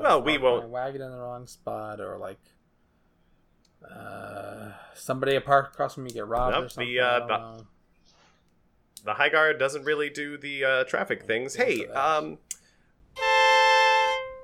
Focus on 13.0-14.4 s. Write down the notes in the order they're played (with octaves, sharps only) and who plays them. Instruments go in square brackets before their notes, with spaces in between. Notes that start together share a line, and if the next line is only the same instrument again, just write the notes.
[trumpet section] A4 A5 [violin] C5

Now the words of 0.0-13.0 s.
I Well, we won't- my wagon in the wrong spot or like?" Uh, somebody parked across from me get robbed or Nope, the, uh, I don't bu- know. the High Guard doesn't really do the uh, traffic things. Hey, um,